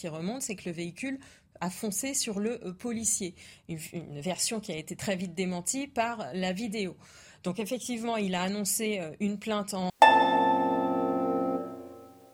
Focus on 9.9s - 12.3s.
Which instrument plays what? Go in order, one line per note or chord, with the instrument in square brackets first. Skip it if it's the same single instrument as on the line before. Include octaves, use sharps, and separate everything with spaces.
[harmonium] F#2 A#2 C4 [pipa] A5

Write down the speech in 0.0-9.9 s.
qui remonte, c'est que le véhicule a foncé sur le euh, policier. Une, version qui a été très vite démentie par la vidéo. Donc effectivement, il a annoncé une plainte